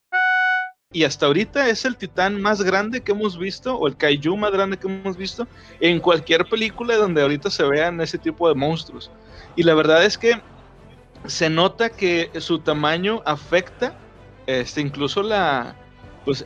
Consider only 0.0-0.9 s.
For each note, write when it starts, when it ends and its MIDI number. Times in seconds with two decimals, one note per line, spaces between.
0.13 0.65 78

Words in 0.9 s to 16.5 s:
y hasta ahorita es el titán más grande que hemos visto o el kaiju más grande que hemos visto en cualquier película donde ahorita se vean ese tipo de monstruos. Y la verdad es que se nota que su tamaño afecta este, incluso la, pues,